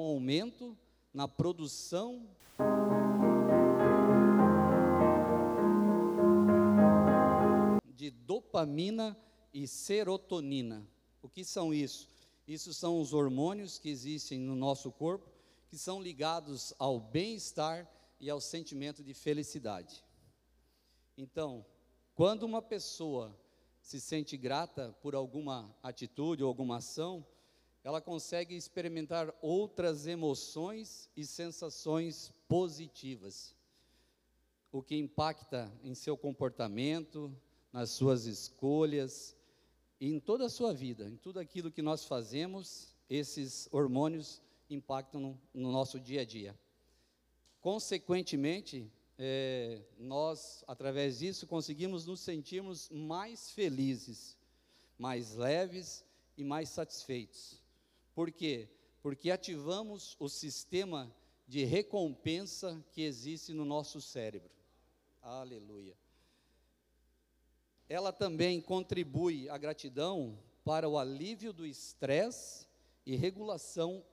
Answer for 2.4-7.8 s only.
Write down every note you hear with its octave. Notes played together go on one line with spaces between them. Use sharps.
C3 G#3 D#4 G#4
C3 G#3 D#4 G#4
C3 F3 A#3 D#4
C3 F3 A#3 D#4
C3 G#3 F4 G#4
C3 G#3 F4 G#4
F2 D#3 C4
F2 D#3 C4
A#2 F3 A#3 D#4
A#2 F3 A#3 D#4
F3 G#3 D#4
F3 G#3 D#4
G#2 F3 G#3 F4
G#2 F3 G#3 F4
F2 D#3 C4 D#4 G#4
F2 D#3 C4 D#4 G#4
C3 G#3 F4 G#4